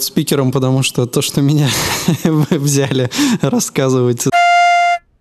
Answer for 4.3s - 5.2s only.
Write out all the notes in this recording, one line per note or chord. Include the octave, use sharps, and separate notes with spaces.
F5